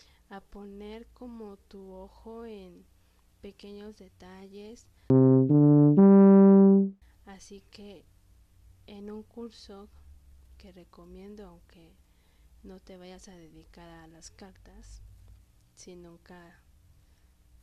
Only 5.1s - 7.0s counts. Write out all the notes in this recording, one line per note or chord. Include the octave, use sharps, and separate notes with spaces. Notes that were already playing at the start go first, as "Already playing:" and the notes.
Already playing: C3
D3
G3